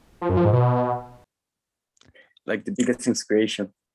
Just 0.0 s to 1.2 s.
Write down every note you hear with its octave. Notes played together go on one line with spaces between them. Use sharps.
F3
F#2
F3
G#2
B2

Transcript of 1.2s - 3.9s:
like the biggest inspiration.